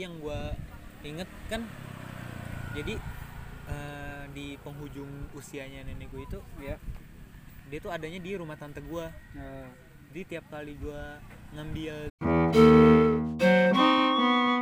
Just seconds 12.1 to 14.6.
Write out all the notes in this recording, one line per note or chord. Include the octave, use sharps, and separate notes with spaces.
E2
D#2 A4
F#3 C5
C4 D#4 C#6
B3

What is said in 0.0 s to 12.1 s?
yang gue inget kan jadi eh, di penghujung usianya nenek gue itu ya dia tuh adanya di rumah tante gue Eh, jadi tiap kali gue ngambil